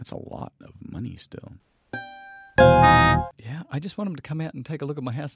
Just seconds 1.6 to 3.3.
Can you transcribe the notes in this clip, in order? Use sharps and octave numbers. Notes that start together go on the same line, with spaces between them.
G5
D#1 B2 E3 C5 F5 G#5
D#4